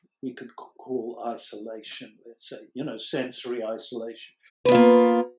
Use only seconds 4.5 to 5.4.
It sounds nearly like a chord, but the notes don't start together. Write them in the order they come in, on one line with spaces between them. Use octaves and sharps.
B4 B3 F4 A#3